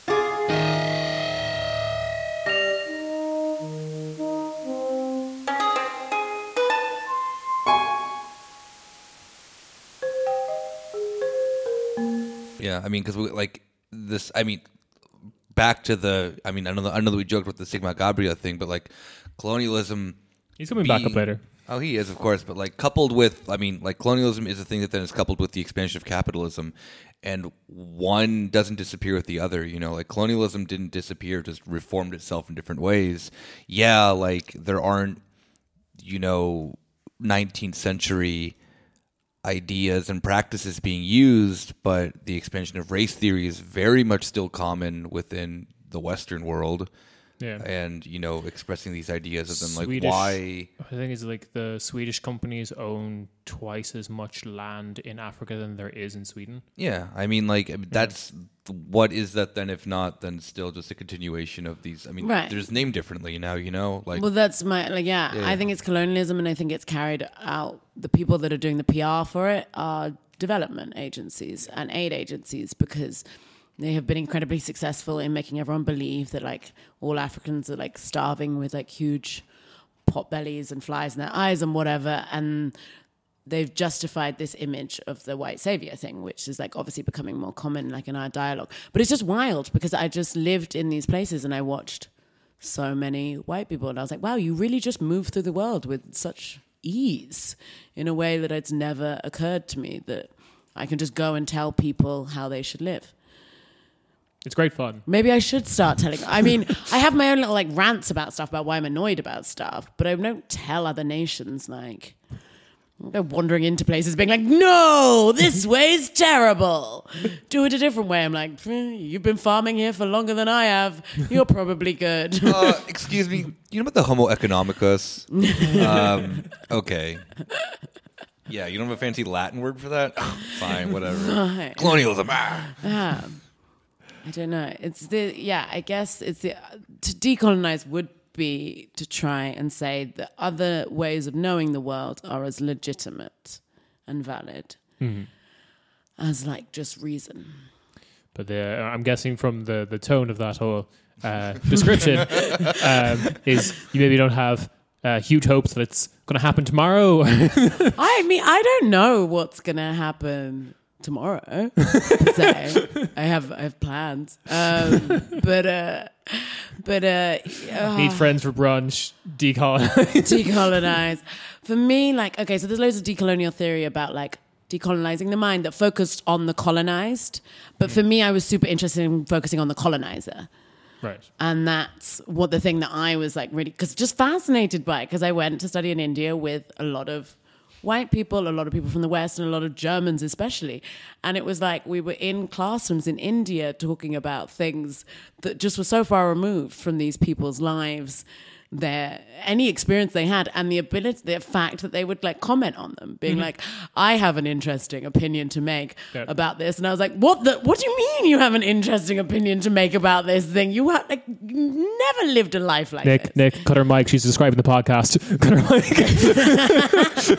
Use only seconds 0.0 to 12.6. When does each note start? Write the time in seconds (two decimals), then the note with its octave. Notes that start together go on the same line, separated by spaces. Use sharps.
0.08 F4 G#4 D6 A6
0.50 D#3 D#5 E5
2.46 G3 A#6 F7
2.88 D#4
3.62 D#3
4.18 D#4
4.65 C4
5.47 C#4
5.60 G#4
5.76 C4
6.12 G#4
6.56 B4
6.70 A5
7.08 C6
7.67 G#5 C#6
10.02 C5
10.27 G5
10.48 D#5
10.94 G#4
11.22 C5
11.66 A#4
11.97 A#3